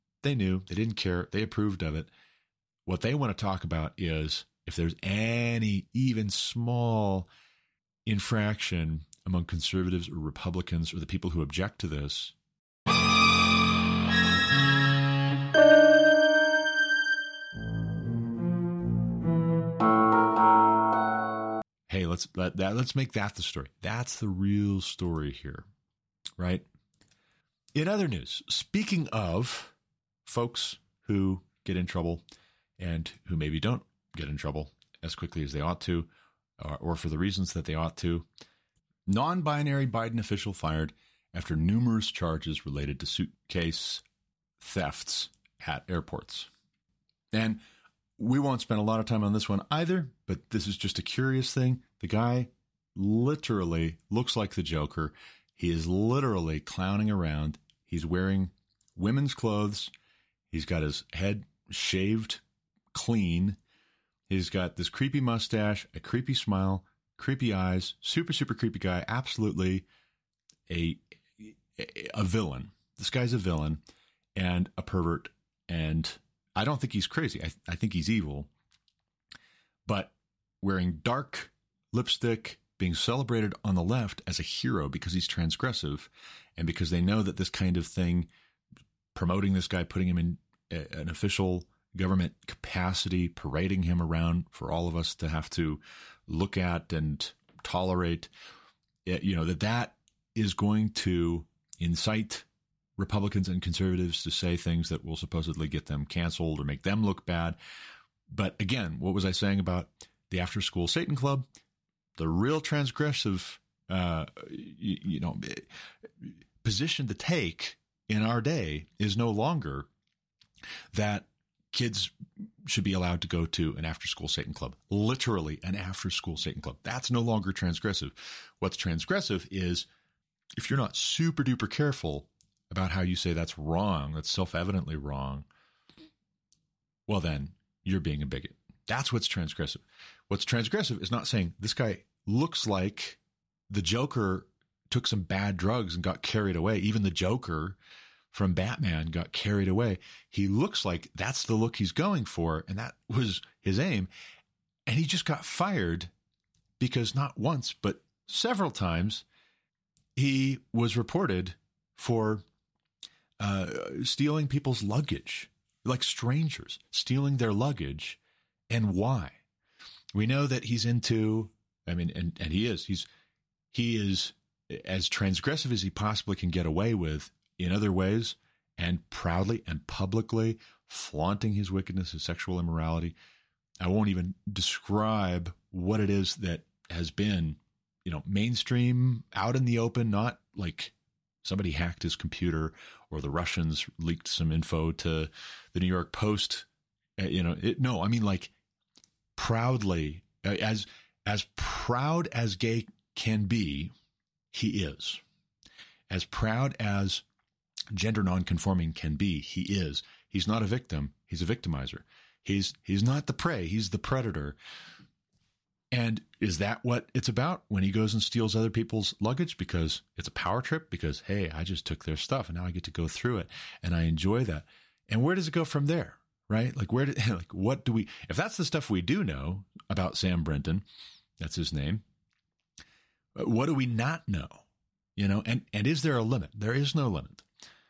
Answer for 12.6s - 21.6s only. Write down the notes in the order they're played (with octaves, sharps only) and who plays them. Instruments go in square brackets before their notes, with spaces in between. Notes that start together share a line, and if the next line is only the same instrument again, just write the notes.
[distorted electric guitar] F2 A3 [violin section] D6 D#6
[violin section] E6 G#6 A#6
[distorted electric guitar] C#3
[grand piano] D4 D#4 [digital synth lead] G6
[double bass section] A1
A#2
F3
A#1
E3
[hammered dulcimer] A2
A#4
A2
F#5